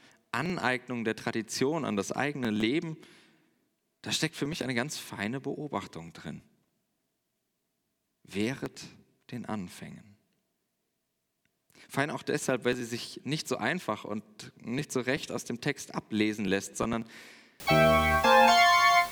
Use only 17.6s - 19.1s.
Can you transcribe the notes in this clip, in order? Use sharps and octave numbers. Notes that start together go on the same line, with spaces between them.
D#2 E5 G5 C#6
A#3 C5 G#5 A5
F5 C6 C#6 A6 C7 C#7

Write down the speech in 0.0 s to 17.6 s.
Aneignung der Tradition an das eigene Leben, da steckt für mich eine ganz feine Beobachtung drin. Wehret den Anfängen. Fein auch deshalb, weil sie sich nicht so einfach und nicht so recht aus dem Text ablesen lässt, sondern